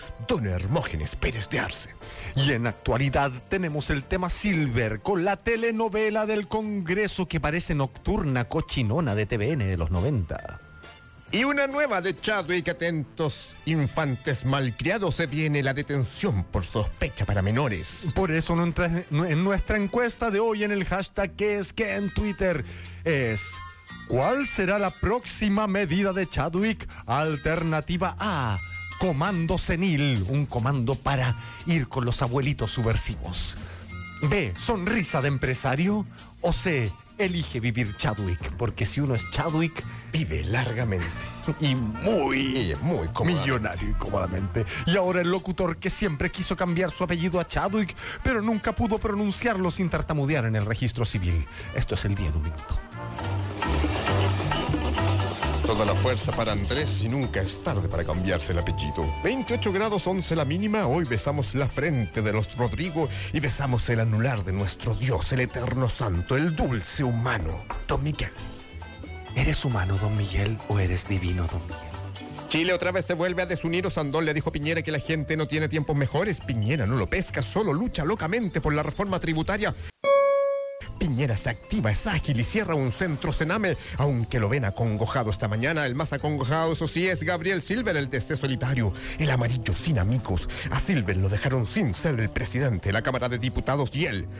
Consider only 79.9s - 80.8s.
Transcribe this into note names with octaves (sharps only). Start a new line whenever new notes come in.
C#5